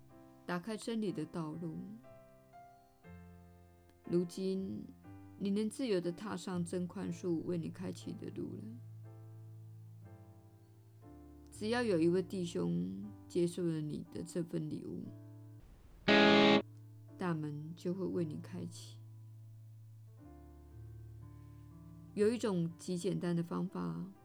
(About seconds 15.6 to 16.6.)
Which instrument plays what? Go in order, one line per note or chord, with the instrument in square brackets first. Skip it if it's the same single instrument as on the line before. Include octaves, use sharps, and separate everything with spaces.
[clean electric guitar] G#3 [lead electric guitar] C#4 E4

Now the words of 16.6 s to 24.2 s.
大门就会为你开启。有一种极简单的方法，